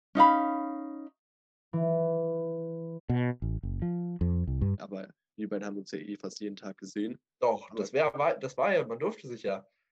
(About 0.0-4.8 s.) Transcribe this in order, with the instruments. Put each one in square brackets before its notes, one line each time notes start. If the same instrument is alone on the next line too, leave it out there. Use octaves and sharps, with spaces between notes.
[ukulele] C#4 D#4 F5 B5
[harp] E3
[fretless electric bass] B2
A1
F#1
F3
F2
C2
G2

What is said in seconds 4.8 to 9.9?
Aber wir beide haben uns ja eh fast jeden Tag gesehen. Doch, das, wär, war- das war ja, man durfte sich ja.